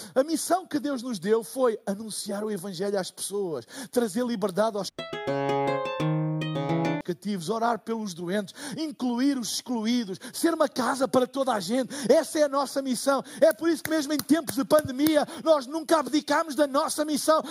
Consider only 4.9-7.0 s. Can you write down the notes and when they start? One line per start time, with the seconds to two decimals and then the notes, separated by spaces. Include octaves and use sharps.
4.99 E5
5.13 G#4
5.27 C#3
5.49 G#4
5.67 C5
5.85 A5
6.00 D#3
6.41 D#5
6.55 C#3
6.69 E3
6.85 D4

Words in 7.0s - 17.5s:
cativos, orar pelos doentes, incluir os excluídos, ser uma casa para toda a gente. Essa é a nossa missão. É por isso que, mesmo em tempos de pandemia, nós nunca abdicamos da nossa missão